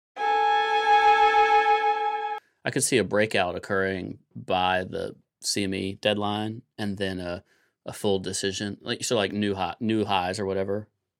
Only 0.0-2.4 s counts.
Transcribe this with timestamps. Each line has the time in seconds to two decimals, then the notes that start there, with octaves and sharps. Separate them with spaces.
0.17 A4 G#5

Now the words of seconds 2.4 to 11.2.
I could see a breakout occurring by the CME deadline and then a a full decision. Like so like new high new highs or whatever